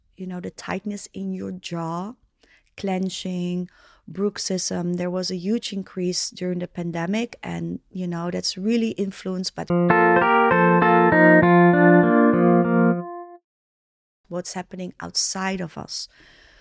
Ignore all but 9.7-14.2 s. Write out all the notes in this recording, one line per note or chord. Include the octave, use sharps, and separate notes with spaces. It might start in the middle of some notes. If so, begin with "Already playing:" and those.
Already playing: F3
A#3 F4 A4
C5
A#3 G4 A#4
F3 A4 C5
A#3 F4 A4
F3 D#4
F3 F4
D4
A#3
F3
A#3